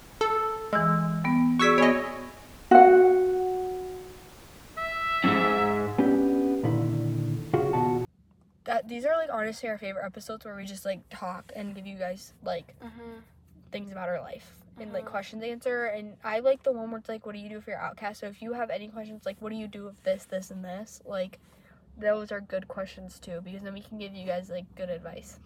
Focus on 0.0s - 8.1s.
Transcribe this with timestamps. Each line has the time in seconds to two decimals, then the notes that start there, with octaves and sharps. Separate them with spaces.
0.21 A4
0.73 E3 G#3 E6
1.24 G3 B3
1.60 F#4 G#4 D5 C#6 E6 B6
1.78 B3 C#5 D#5 G#5
2.71 F#4 F#5
4.78 E5
5.24 F2 G#2
5.98 B3 C#4 D4 G4
6.63 A#2 D3 D#3 E4
7.53 C#3 F4 F#4 G#4
7.73 D#2 B2 F#4 A5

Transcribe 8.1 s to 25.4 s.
that these are like honestly our favorite episodes where we just like talk and give you guys like hmm things about our life and like Mhm. questions answer. And I like the one where it's like, what do you do for your outcast? So if you have any questions, like, what do you do with this, this, and this, like. Those are good questions too, because then we can give you guys like good advice.